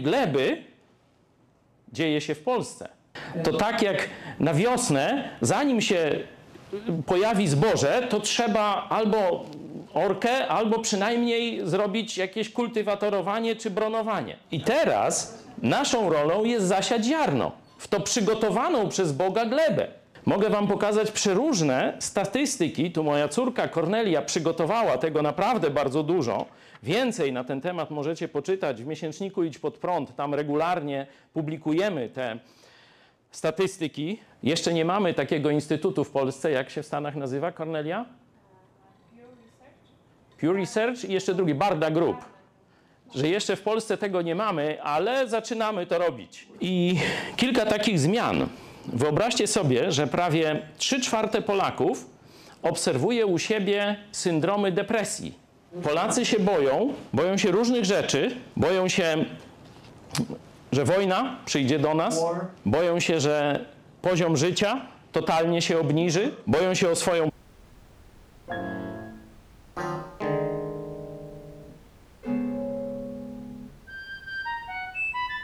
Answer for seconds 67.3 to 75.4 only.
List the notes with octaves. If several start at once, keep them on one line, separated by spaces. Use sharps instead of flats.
F#2 A2 C5 F5 G#6
D#3 F3 F#3 C4
D3 D#3 G#3
C#3 G#3 B3 A4 C5
G6
G6
A#5
F#5
E7
B5
A6